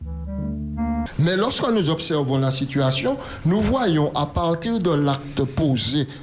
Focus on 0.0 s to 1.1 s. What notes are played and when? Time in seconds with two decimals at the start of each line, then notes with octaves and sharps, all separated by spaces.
0.01 D2 E3
0.26 G3
0.38 D3 A3
0.77 D2 A#3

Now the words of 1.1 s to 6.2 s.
Mais lorsque nous observons la situation, nous voyons à partir de l'acte posé